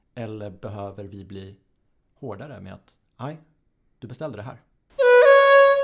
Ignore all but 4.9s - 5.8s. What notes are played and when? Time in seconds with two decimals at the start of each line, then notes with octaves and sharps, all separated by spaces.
4.99 C#5
5.02 B4
5.22 D#5
5.25 C#5